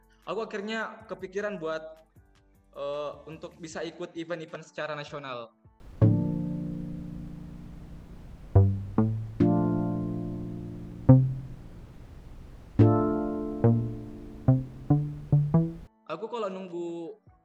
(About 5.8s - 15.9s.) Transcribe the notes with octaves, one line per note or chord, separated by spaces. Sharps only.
A2 D3 F3 A#3 D4
G2
A2
A#2 F3 A3 D4 F4
C3
A2 A3 D4 F4 A4
A#2
C3
D3
D3
E3